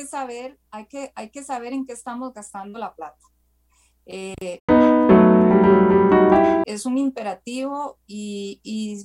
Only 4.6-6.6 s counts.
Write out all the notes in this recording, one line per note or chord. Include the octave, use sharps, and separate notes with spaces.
B3 D#4
F#3 A3
G3
G3
F#3
G3
D#4 F#4
E4 G4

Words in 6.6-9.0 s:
es un imperativo y,